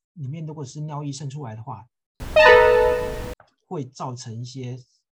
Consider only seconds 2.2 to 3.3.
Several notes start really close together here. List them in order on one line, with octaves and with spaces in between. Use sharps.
D#5 A5 A#5 B4 A4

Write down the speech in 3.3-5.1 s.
会造成一些